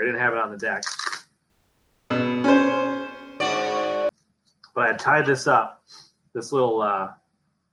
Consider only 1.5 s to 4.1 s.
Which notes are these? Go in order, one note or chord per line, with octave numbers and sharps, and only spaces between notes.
B2
C#4 C5
G#2 F#4 D5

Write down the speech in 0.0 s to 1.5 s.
I didn't have it on the deck.